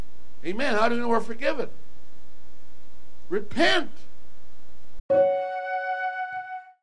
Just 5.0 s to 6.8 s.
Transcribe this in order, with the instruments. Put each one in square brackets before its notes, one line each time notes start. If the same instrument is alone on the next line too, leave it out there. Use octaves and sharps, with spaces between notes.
[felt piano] C#5 [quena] F#5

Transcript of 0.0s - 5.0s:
amen, how do you know we're forgiven? Repent.